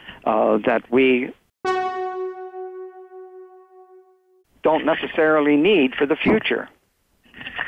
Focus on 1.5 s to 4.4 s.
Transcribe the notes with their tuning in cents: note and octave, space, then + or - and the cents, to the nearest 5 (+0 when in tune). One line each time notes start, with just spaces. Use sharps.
F#4 +5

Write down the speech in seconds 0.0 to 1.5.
uh, that we